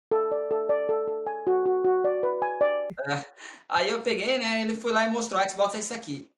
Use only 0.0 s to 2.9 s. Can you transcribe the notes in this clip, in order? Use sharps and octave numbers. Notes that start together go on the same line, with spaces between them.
A4
D5
A4
D5
A4
A4
G#5
F#4
F#4
F#4
D5
B4
G#5
D5